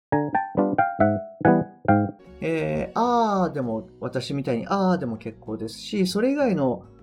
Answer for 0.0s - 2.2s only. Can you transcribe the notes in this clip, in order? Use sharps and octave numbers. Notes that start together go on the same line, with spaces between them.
D3 G#5 A#5
G5 A5
G3 B3 D4 F4
F5 G5
G#2 E5 F#5
E3 G3 B3 F#5 G#5
G#2 F5 G5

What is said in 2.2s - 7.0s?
えー、あーでも私みたいにあーでも結構ですし、それ以外の